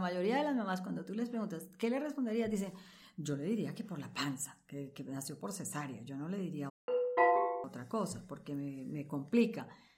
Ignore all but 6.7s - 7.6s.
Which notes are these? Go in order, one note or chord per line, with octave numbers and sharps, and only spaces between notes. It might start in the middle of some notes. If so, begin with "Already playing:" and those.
B4
F4 F#4 B4 F5 A5
G4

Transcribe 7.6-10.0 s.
otra cosa porque me, me complica.